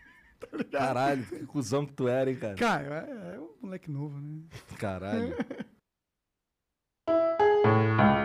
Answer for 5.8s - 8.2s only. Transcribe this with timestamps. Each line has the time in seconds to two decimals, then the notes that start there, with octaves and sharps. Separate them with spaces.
7.08 E4
7.39 G#4
7.64 A2
7.98 C#2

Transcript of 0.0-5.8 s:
Tá? Caralho, que cuzão que tu era, hein, cara? Cara, é, é um moleque novo, né? Caralho.